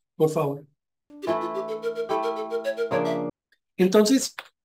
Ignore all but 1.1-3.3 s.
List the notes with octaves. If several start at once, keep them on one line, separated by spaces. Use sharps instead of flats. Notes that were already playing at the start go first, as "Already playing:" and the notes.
Already playing: D4
G4
E3 A3 E4 F4
F4
G4
A4
A#4
A#4
A3 E4 G4 A4
A#4
A4
A#4
C#5
A#4
C#3 F3 A#3 D4 C#5
E5